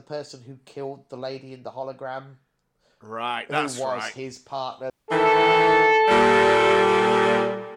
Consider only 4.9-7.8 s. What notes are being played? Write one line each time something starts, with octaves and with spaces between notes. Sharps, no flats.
D#3 E3 A4
A#2 G3